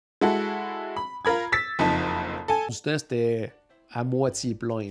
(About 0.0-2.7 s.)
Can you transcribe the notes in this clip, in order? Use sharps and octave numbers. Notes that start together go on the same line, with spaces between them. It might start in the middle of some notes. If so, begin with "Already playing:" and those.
G#3 E4 F#4 A4
B5
F4 A#4 B5 G#6
E6 A6 B6
F#1 F2 D#4 A5
A4 G#5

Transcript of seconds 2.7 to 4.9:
du temps, c'était à moitié plein.